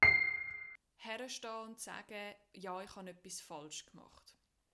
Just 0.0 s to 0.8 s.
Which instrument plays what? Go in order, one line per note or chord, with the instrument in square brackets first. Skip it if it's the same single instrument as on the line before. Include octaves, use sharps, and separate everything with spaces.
[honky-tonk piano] C7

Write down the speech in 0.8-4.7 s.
herstehen und sagen, ja, ich habe etwas falsch gemacht.